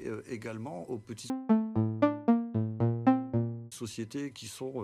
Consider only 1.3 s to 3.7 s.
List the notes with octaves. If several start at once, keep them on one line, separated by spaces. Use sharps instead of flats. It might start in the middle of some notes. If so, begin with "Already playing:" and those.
Already playing: C4
A3
A2
D4
A#3
A2
A#2
C4
A#2